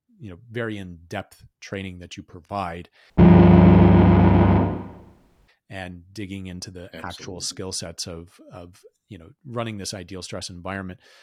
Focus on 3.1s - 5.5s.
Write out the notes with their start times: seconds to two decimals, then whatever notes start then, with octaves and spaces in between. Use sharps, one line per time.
3.18 C#2 G2 F3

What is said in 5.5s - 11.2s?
and digging into the Absolutely. actual skill sets of of you know running this ideal stress environment.